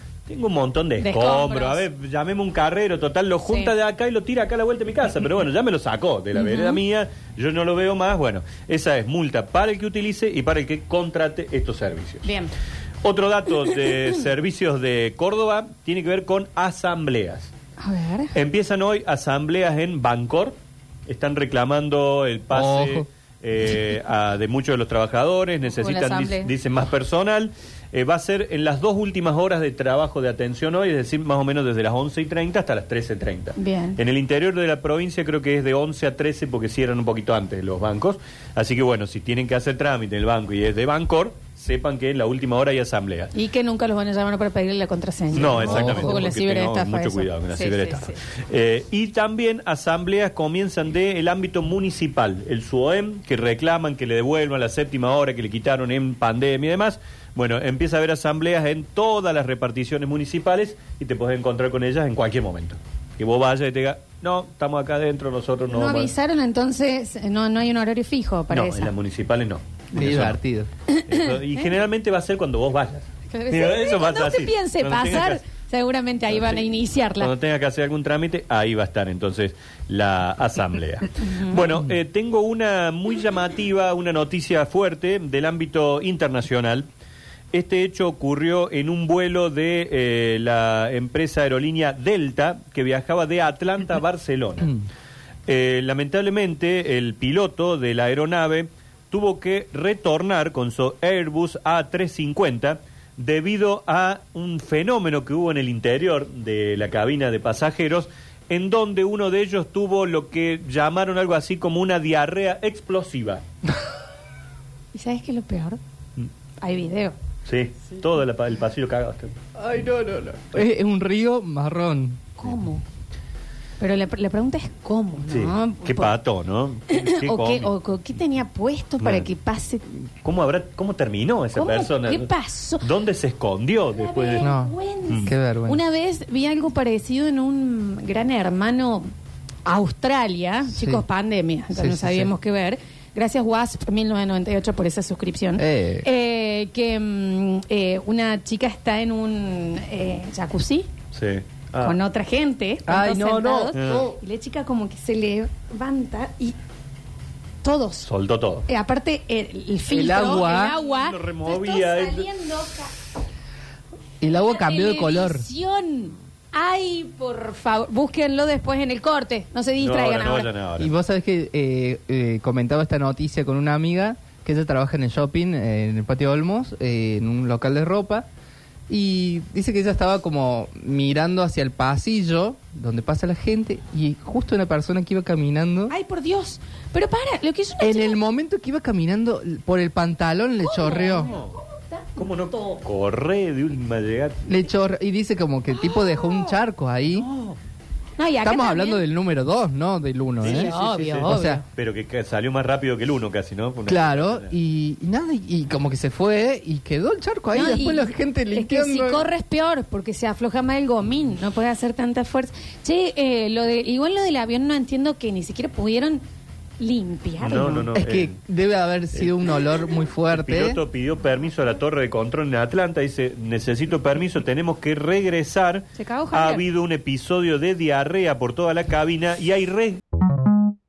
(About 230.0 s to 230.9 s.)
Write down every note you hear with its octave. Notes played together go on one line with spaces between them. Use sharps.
E2
F#3
C#3
C3
G#3